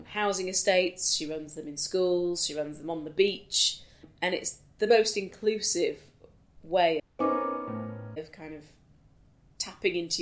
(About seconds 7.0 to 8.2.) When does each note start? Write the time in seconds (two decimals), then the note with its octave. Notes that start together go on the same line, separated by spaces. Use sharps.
7.19 B3 C#4 D#4 A#4 C5 G#5 C#6 D6
7.68 A2 C5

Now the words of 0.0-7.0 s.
housing estates. She runs them in schools. She runs them on the beach, and it's the most inclusive way